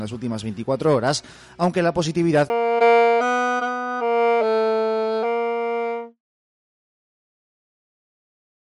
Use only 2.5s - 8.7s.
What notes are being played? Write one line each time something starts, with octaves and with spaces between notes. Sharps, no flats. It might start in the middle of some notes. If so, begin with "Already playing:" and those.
Already playing: A#3
A#3
B3
B3
A#3
A3
A#3